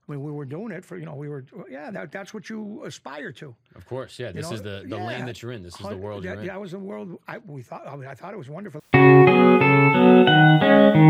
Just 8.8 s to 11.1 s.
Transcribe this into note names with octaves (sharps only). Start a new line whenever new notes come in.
C#3 F#4
F#3 B3 G#4
C#3 A4
F#3 B3
D#3 F#5
G#3 C#4
D#3